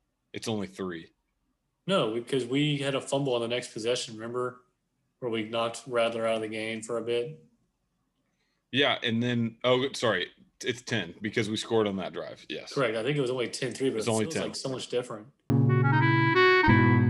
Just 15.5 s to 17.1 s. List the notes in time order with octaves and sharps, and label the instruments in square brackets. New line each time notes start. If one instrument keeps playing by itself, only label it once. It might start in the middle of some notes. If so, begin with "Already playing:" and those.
Already playing: [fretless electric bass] A#2 C#3
[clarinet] F#4
C#4
D#4
E4
F#4
D#4
[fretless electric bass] G#2 B2 [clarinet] E4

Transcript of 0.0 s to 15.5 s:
It's only three. no, because we had a fumble on the next possession. Remember, where we knocked Rattler out of the game for a bit. Yeah, and then oh, sorry, it's ten because we scored on that drive. Yes, Correct. I think it was only 10-3, but It's it only 10. like so much different.